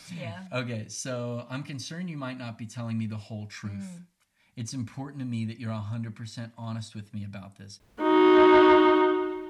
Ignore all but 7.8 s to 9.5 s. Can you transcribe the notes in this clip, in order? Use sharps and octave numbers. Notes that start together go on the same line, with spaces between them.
D#4 F#4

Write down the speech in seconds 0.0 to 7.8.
yeah. Okay, so I'm concerned you might not be telling me the whole truth. It's important to me that you're 100% honest with me about this.